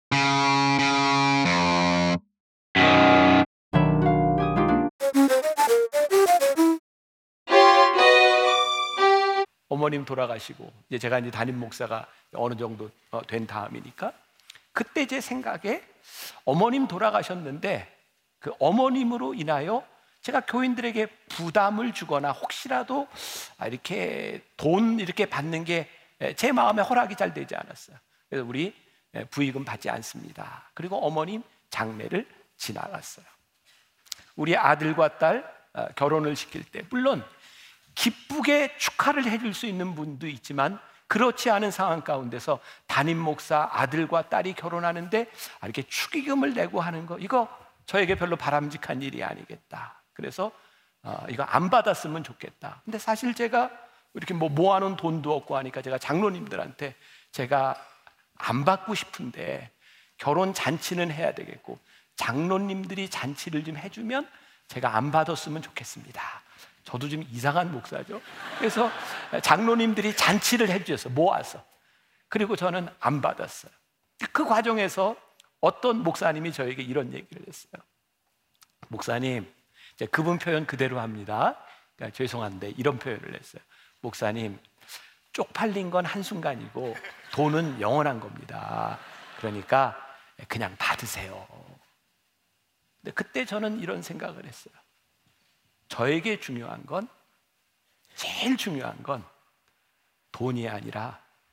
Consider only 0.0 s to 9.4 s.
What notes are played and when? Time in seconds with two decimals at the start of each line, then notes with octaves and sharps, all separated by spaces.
0.12 C#3
0.79 C#3
1.45 F2
2.76 F#2 D#3
3.73 B1 D#3 D4 C#5 E5 B5
4.02 F#4 F5
4.38 G4 G#5 D#6
4.56 G#3 D#4 F4 G4
4.68 A#3 C#4 D4
5.01 C#5
5.14 C#4
5.29 C5
5.43 D#5
5.57 A5
5.69 A#4
5.93 D5
6.10 G4
6.27 F5
6.41 C#5
6.57 E4
7.49 F4 G4 C#5 C6
7.95 F#4 B4 D#5
8.45 D6
8.98 G4